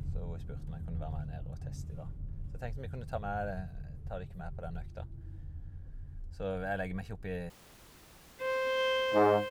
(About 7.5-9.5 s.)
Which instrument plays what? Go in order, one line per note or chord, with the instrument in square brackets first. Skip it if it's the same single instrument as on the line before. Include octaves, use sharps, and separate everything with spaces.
[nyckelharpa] C5
[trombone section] G#2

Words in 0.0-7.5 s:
Så hun spurte om jeg kunne være med ned og teste i dag. Så jeg tenkte vi kunne ta, med, ta dere med på den økta. Så jeg legger meg ikke opp i,